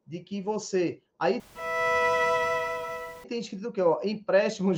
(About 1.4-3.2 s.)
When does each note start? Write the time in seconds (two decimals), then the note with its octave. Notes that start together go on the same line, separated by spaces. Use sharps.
1.60 B4 E5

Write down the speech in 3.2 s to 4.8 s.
tem escrito o quê? Ó, empréstimos,